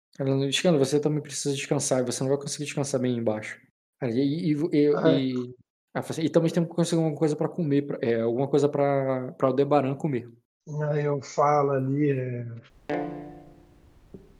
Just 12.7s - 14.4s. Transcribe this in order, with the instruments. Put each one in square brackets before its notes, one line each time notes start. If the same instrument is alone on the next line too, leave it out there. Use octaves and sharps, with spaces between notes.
[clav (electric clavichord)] D3 E3 F3